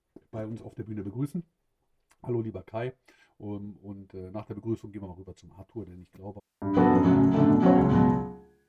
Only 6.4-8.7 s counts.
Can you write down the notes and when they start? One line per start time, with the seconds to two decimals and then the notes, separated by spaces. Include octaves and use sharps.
6.62 G2
6.76 F#3 B3 F#4 A4
6.91 F#2
7.05 C#3 F#3 A3 C#4
7.19 F#2
7.34 D3 A3
7.48 B2
7.63 F#3 C#4 F#4 C#5
7.77 C#2
7.91 B2 F#3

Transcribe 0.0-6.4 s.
bei uns auf der Bühne begrüßen. Hallo lieber Kai. Um, und äh, nach der Begrüßung gehen wir mal rüber zum Arthur, denn ich glaube,